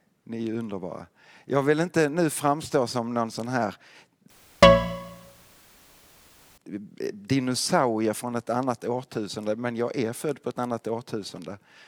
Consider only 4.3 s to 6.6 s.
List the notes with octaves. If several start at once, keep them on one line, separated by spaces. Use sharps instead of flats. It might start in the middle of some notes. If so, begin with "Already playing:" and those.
A#1 C#5 E5 B5 C#6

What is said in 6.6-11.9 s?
dinosaurie från ett annat årtusende, men jag är född på ett annat årtusende.